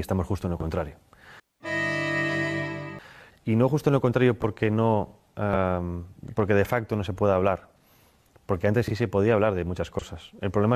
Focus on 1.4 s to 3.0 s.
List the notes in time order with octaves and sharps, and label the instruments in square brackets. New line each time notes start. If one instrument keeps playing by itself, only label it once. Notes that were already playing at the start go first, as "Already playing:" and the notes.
[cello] G2 D3 [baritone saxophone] E4 [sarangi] D#5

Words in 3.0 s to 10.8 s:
Y no justo en lo contrario porque, no, porque de facto no se puede hablar, porque antes sí se podía hablar de muchas cosas. El problema